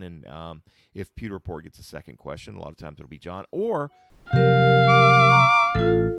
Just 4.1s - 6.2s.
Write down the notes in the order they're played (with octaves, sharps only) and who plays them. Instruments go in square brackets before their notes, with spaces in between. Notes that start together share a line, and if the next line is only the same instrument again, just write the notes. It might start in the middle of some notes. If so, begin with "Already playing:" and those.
[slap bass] C3 F3 F#3 [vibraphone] G4 A#4 [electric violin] F5
[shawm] D6
[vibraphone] A#5 C#6
[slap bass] A1 [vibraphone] F4 A4